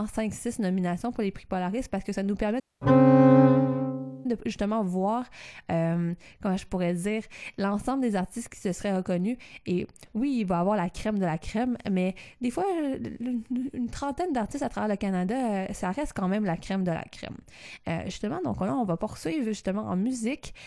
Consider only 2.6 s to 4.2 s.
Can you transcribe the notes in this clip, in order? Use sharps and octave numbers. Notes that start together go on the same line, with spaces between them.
C#3 C4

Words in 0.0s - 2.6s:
5-6 nominations pour les prix Polaris parce que ça nous permet